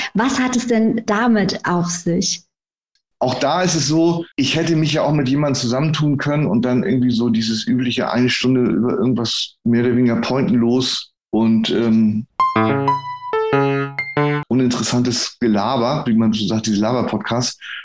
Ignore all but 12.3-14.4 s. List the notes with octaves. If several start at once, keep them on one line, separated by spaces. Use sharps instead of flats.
C6
A2
C#3
B5
A4
C#3
C7
D3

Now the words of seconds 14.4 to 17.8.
uninteressantes Gelaber, wie man so sagt, diese Laber-Podcast.